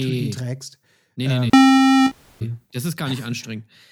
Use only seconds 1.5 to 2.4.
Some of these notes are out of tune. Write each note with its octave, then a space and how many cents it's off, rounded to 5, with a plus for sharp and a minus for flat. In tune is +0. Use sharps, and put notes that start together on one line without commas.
C4 +30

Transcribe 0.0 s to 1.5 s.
Tüten trägst. Nee, nee, nee.